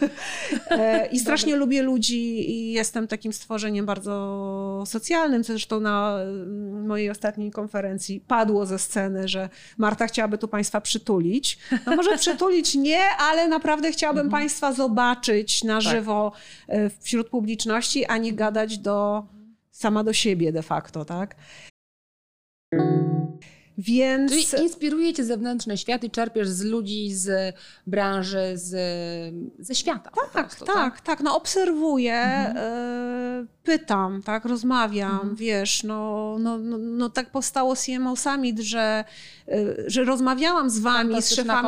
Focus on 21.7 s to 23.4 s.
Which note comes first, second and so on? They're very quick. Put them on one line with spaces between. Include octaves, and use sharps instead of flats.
E3 D3 F#4